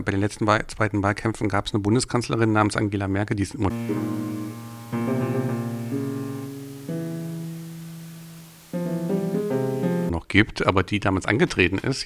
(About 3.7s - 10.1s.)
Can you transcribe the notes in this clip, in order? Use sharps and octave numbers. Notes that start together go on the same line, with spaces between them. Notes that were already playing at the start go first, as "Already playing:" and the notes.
Already playing: A#2
G#2
A#2
A#2
C3
A#2
C3
A#2
C#3
E3
F3
E3
G3
G#3
C3
F3